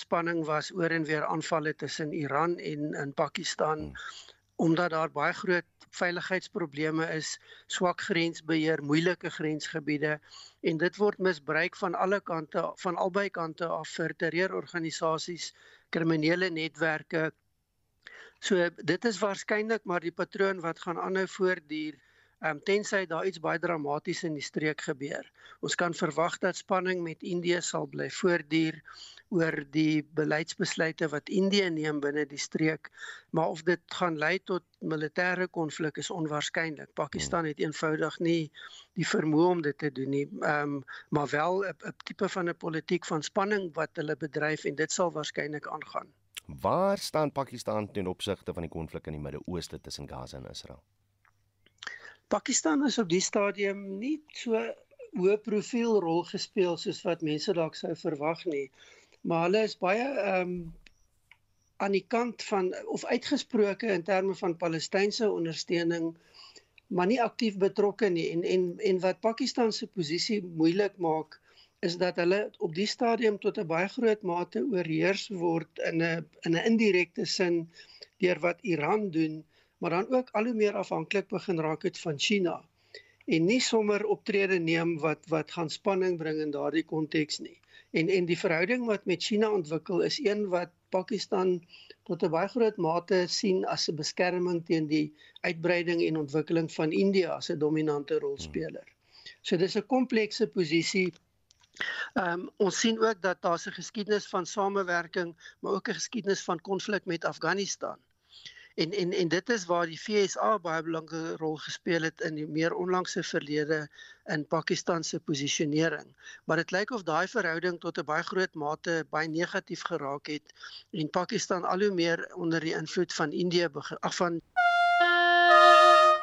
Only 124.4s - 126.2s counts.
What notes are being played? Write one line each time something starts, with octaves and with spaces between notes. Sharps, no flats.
F5
F4
D#5